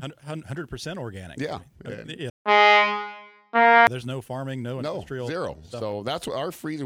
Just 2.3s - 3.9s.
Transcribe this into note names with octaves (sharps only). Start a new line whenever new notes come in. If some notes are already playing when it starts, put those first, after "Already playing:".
G#3
A#3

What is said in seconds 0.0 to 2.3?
Hundred percent organic. Yeah. I yeah.